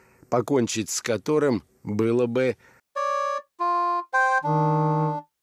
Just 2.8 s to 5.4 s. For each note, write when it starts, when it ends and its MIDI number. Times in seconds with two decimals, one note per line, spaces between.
2.96 3.38 73
2.96 3.38 74
3.60 4.00 65
4.14 4.38 72
4.14 4.38 79
4.44 5.13 51
4.44 5.19 62